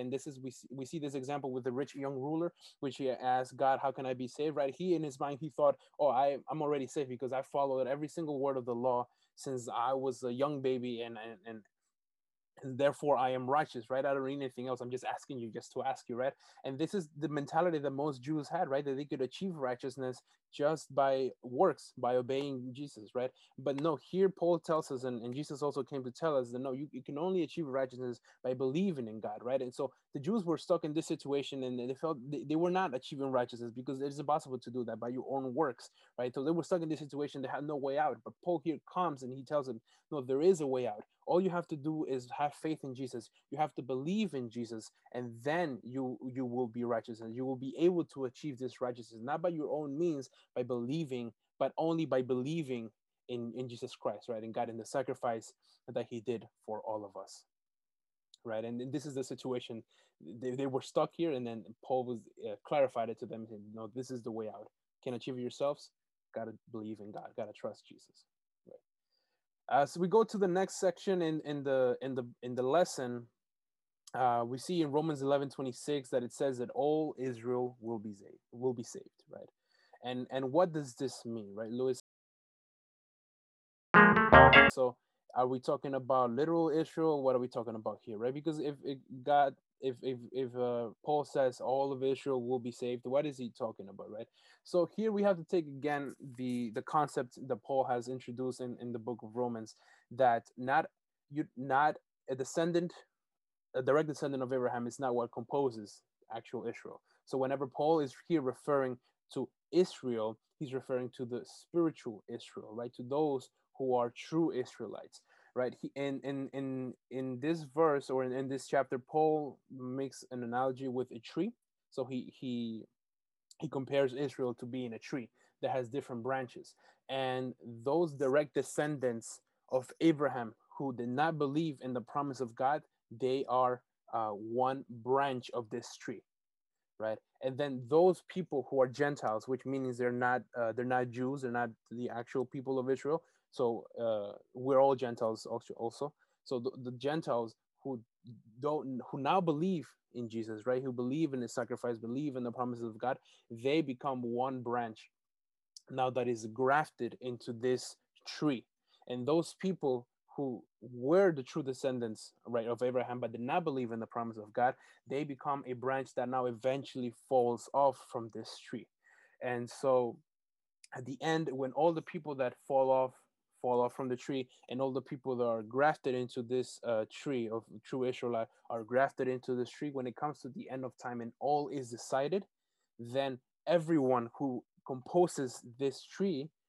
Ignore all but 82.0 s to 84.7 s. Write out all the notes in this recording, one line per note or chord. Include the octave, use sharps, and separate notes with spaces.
F3 G#3 A#3
A3
D#2 C3 A#3
A#3 C#4 G#4 C#5 E5 F5